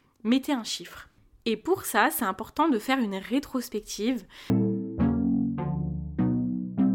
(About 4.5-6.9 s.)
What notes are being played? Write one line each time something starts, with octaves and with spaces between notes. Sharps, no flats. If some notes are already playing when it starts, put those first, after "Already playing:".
Already playing: A#2 G3 C4 E4 A4
E2 C#3 F#3 A#3 C#4
D2 D3 F3
B2 F#3 B3 D#4
A#2 G3 C4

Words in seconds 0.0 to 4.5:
Mettez un chiffre. Et pour ça, c'est important de faire une rétrospective